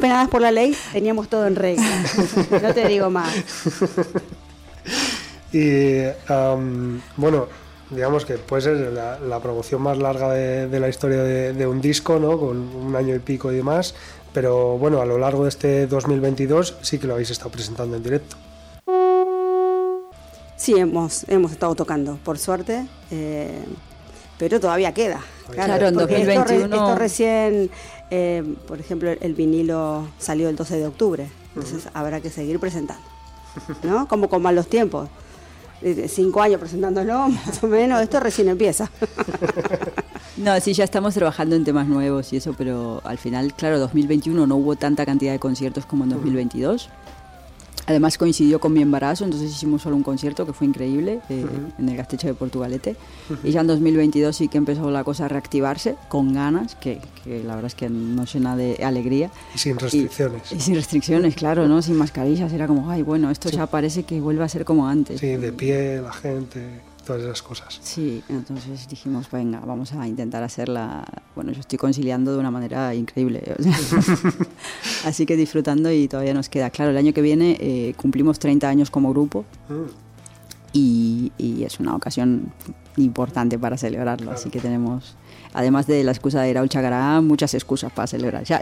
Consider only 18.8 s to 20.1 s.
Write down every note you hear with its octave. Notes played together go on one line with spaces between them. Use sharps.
F#4
F#4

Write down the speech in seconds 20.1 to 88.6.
Sí, hemos, hemos estado tocando, por suerte. eh, pero todavía queda. Claro, en porque esto re- 2021 Esto, recién, eh, por ejemplo, el vinilo salió el 12 de octubre. Entonces habrá que seguir presentando. ¿No? Como con malos tiempos. Eh, Cinco años presentándolo, más o menos. Esto recién empieza. No, sí, ya estamos trabajando en temas nuevos y eso, pero al final, claro, 2021 no hubo tanta cantidad de conciertos como en 2022. Además coincidió con mi embarazo, entonces hicimos solo un concierto que fue increíble eh, en el Gastecho de Portugalete. Y ya en 2022 sí que empezó la cosa a reactivarse con ganas, que, que la verdad es que nos llena de alegría. Y sin restricciones. Y, y sin restricciones, claro, ¿no? Sin mascarillas. Era como, ay, bueno, esto ya parece que vuelve a ser como antes. Sí, de pie, la gente, todas esas cosas. Sí, entonces dijimos, venga, vamos a intentar hacerla. Bueno, yo estoy conciliando de una manera increíble. o sea, Así que disfrutando y todavía nos queda. Claro, el año que viene eh, cumplimos 30 años como grupo Mm. y, y es una ocasión importante para celebrarlo. Así que tenemos, además de la excusa de ir a Ulchagará, muchas excusas para celebrar. Ya,